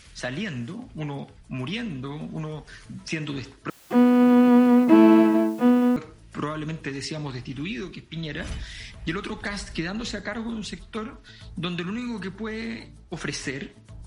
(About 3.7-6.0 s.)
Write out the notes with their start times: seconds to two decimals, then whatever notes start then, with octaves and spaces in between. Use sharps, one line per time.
3.91 B3
4.88 A3 E4
5.59 B3